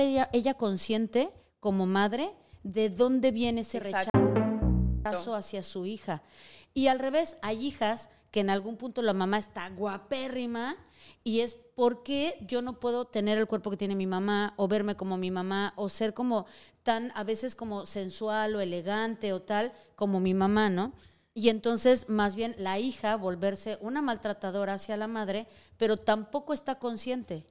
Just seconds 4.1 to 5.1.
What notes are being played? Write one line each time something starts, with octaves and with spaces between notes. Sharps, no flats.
A2 G3 G#3 C4
A3
B1